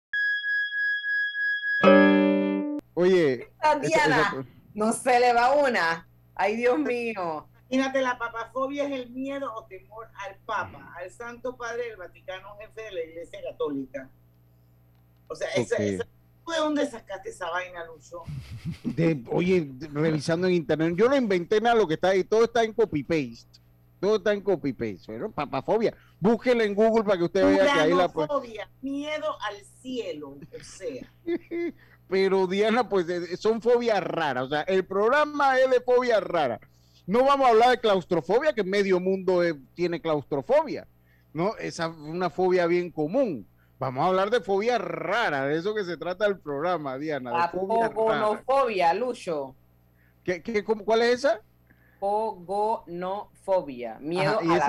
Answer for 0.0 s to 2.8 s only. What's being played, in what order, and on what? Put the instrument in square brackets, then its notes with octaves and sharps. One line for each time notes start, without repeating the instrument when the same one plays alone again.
[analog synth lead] G#6
[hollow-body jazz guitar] G3 [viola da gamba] D4 [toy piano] A#4 C#5